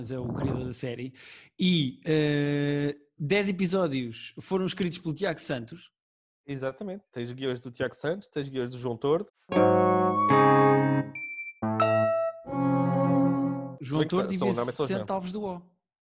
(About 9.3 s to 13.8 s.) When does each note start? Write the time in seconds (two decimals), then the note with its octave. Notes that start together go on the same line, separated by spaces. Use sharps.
9.52 G#2 F#3 C#5 C#6
10.30 C#3 C4 D#4 G#4
11.15 D7
11.62 A2
11.80 E5 E6
12.47 C3 F3 C#4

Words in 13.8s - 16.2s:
João Tordo e Vicente Alves do O.